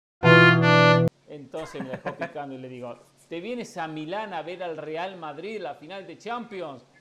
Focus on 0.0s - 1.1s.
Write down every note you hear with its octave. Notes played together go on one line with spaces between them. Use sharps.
B2 E3 F4
D4